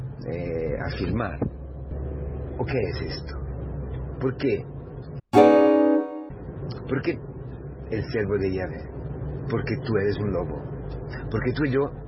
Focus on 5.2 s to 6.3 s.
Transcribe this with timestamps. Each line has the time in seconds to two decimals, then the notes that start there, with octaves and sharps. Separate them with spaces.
5.33 C#4 D#4 F#4 G#4 B4 D5